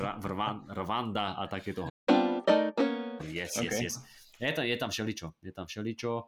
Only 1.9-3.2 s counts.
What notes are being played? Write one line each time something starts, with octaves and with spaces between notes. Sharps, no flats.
G3 B3 C4 D4 F4
A3 D#4 A#4 D5 D#5
A#3 B3 C#4 A#4 C#5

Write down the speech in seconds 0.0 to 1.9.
Rwan- Rwanda a takéto.